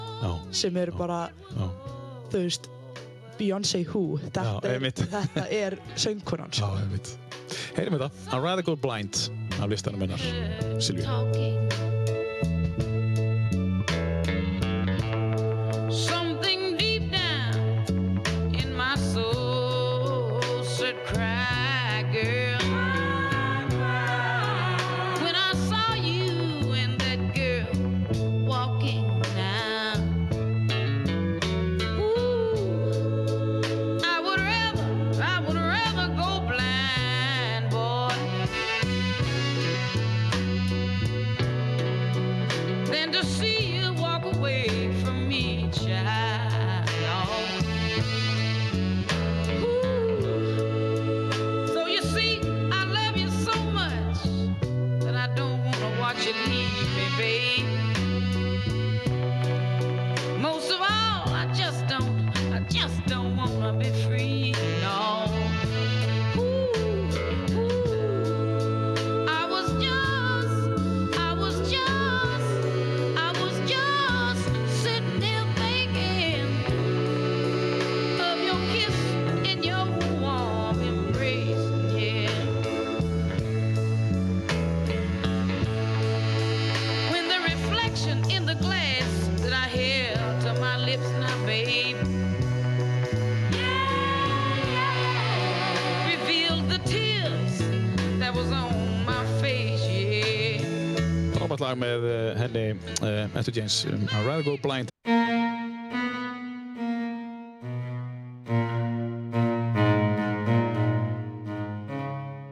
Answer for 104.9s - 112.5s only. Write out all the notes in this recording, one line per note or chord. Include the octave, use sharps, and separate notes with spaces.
A#3
B3
A#3
B2
A#2
A#2
G#2
G#2
A#2
G#2
G#2
C#3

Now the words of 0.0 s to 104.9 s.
já, sem eru bara, já, þú veist Beyoncé Who? Þetta, Já, er, einmitt. þetta er söngkonan veit. Heyrum þetta, I'd rather go blind af listanum hennar, Silvíu. Lag með uh, henni uh, Ettu James, um, I'd rather go blind.